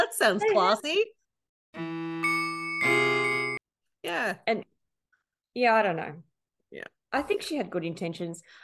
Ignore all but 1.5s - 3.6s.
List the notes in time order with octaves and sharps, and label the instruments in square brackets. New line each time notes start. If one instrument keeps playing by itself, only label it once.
[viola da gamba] E3
[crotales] D6 C#7
[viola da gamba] C3 F4 G#4 [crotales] C7
[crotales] C#7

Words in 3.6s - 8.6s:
Yeah. And yeah, I don't know. I think she had good intentions.